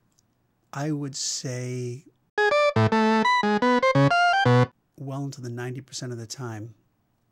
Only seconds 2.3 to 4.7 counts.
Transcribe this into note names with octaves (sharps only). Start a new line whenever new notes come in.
G#4
D5
A2
A3
B5
G#3
B3
C5
C#3
F5
G5
B2